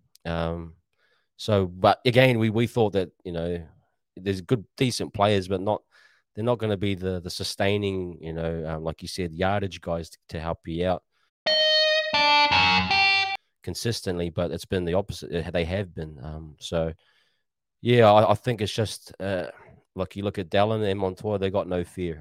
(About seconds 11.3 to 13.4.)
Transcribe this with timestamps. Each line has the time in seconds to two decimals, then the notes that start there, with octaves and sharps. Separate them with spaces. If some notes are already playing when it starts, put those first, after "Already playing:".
11.47 D#5
12.14 D4
12.52 F#2
12.91 G4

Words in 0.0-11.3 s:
um, so. But again, we we thought that you know, there's good, decent players, but not they're not going to be the the sustaining, you know, um, like you said, yardage guys to, to, help you out